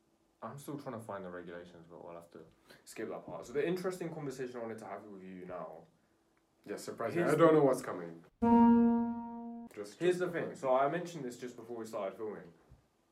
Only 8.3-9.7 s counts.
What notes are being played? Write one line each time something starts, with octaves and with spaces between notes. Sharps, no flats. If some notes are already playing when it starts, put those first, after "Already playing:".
A#3